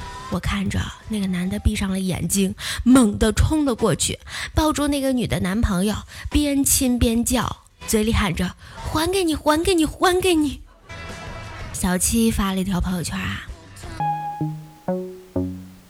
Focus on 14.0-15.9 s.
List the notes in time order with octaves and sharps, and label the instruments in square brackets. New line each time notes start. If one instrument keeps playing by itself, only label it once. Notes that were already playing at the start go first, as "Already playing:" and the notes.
Already playing: [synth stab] D#3 [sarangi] G#5
[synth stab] D#3
F#3
F#2